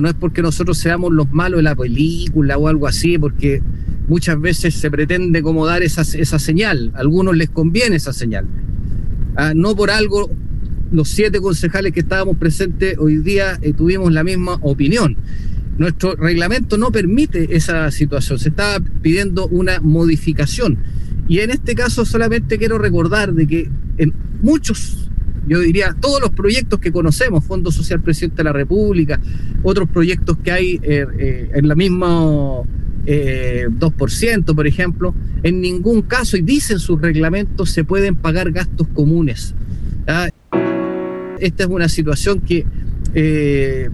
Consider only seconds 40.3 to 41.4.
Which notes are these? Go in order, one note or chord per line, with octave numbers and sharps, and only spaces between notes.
B2 F#3 C#4 E4